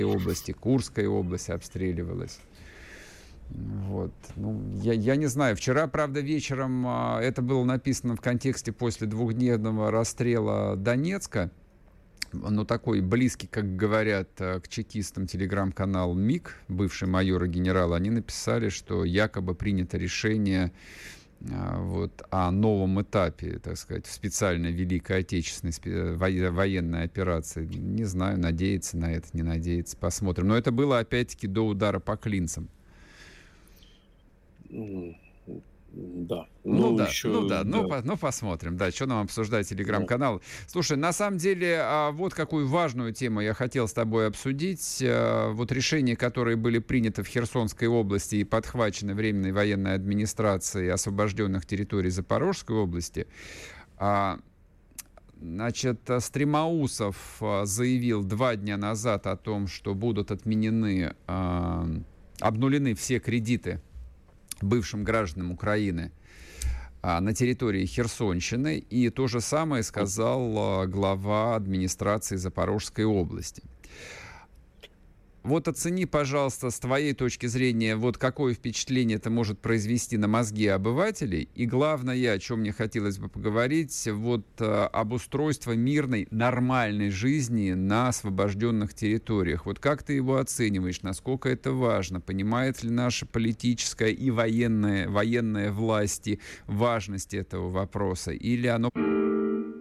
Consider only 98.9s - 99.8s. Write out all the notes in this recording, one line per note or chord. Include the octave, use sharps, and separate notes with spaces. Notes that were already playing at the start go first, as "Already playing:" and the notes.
A3 A#3 D#4 G4